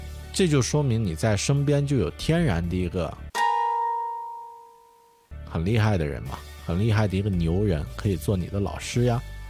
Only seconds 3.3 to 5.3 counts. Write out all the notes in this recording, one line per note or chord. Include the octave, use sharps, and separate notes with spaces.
A#4 B4 G#5 A#5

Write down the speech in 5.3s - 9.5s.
很厉害的人嘛，很厉害的一个牛人，可以做你的老师呀。